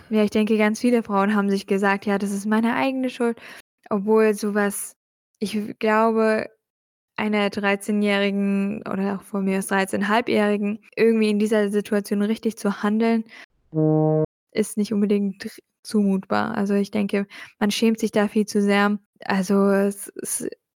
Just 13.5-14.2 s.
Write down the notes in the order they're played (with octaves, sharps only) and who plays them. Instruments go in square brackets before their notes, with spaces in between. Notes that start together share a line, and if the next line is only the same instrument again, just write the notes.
[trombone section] D#3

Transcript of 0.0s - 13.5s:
Ja, ich denke, ganz viele Frauen haben sich gesagt: „Ja, das ist meine eigene Schuld“, obwohl so was ich glaube, einer Dreizehnjährigen oder auch von mir aus Dreizehnhalbjährigen irgendwie in dieser Situation richtig zu handeln,